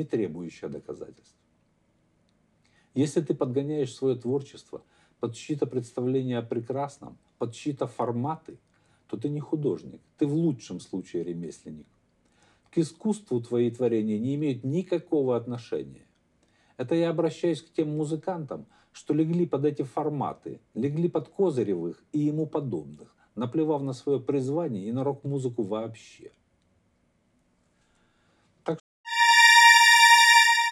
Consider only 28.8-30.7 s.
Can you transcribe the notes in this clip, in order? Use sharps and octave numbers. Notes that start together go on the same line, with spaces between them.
A#5 A6 A#6 D7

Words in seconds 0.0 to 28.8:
требующая доказательств. Если ты подгоняешь свое творчество под чьи-то представления о прекрасном, под чьи-то форматы, то ты не художник, ты в лучшем случае ремесленник к искусству твои творения не имеют никакого отношения. Это я обращаюсь к тем музыкантам, что легли под эти форматы, легли под Козыревых и ему подобных, наплевав на свое призвание и на рок-музыку вообще. Так